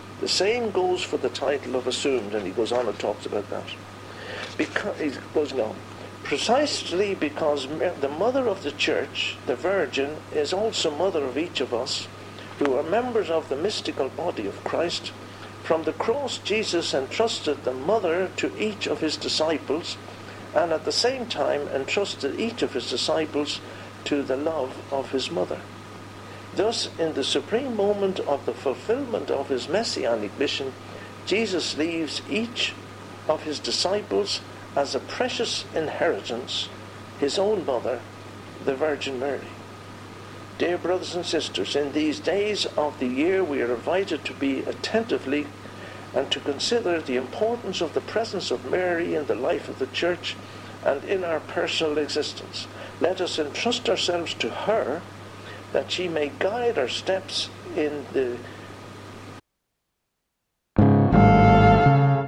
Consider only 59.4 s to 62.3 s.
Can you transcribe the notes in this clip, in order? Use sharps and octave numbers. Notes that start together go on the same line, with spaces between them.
G#2 C#3
G#1 A2 G3 A4 F5
C#3